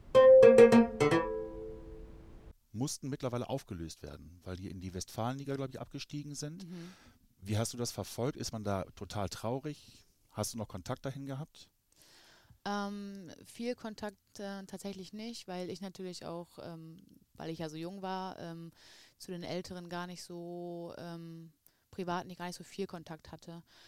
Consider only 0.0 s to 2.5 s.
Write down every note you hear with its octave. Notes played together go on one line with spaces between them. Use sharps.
C4
A#3
A#3
A#3
D3
E3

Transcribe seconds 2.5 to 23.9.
mussten mittlerweile aufgelöst werden, weil die in die Westfalenliga, glaube ich, abgestiegen sind. Mhm. Wie hast du das verfolgt? Ist man da total traurig? Hast du noch Kontakt dahin gehabt? Ähm, viel Kontakt äh, tatsächlich nicht, weil ich natürlich auch, ähm, weil ich ja so jung war, ähm, zu den Älteren gar nicht so ähm, privat nicht gar nicht so viel Kontakt hatte.